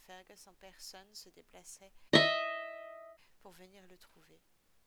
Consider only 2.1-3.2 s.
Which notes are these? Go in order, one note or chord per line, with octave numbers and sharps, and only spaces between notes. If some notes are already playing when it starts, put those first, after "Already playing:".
D#5 E5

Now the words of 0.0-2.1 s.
Fergus en personne se déplaçait